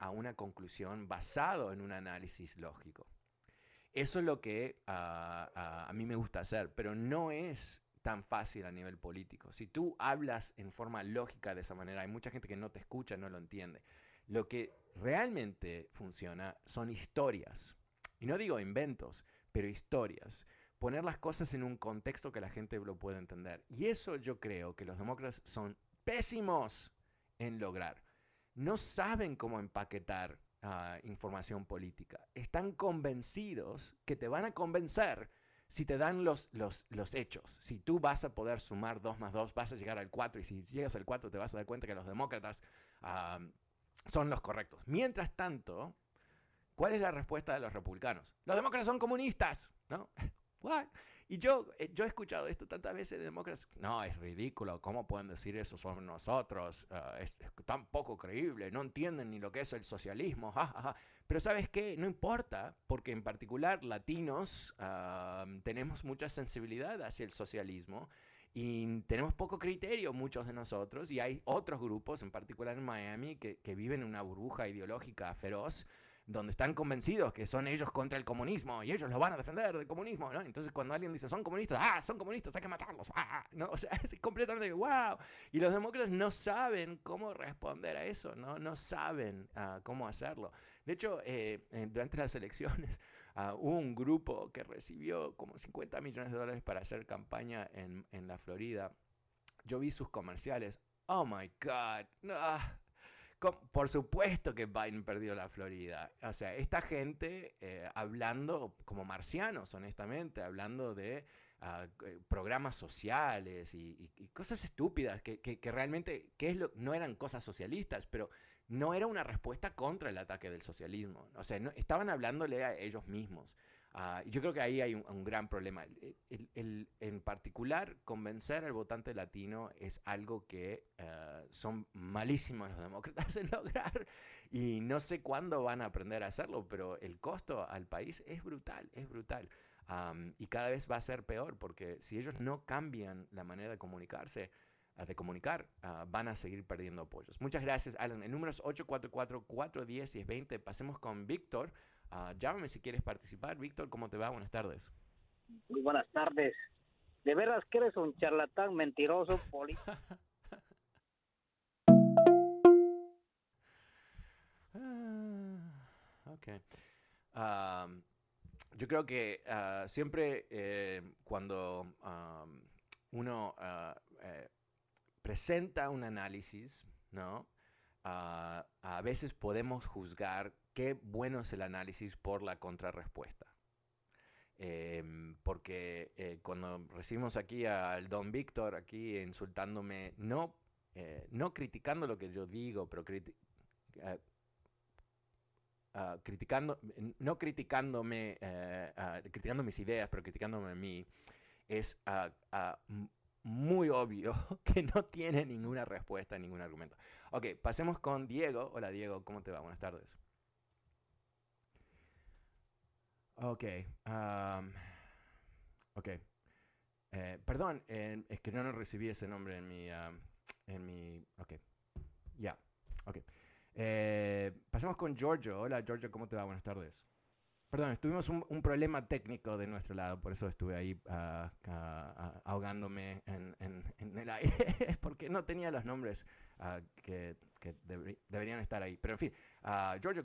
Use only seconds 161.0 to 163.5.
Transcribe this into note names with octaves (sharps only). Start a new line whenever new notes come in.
C#3 G3 A#3 E4 E5
E5
F4 F5
F4 F5